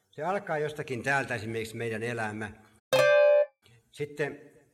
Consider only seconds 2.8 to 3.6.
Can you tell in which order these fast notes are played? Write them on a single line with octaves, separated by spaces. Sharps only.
C5 G#5 D5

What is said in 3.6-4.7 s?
Sitten